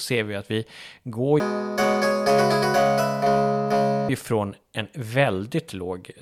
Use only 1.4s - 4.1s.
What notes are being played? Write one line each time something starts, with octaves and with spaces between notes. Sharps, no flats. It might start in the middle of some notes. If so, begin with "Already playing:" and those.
Already playing: B2 G#3 G#5
B2 G#3 C#5 F#5
G#4 C#5
C#3 G#3 G#4 C#5
F#4 B4
E4 G#4
F#4 B4
C#3 G#3 C#5 F#5
B4 E5
C#3 G#3
C#3 G#3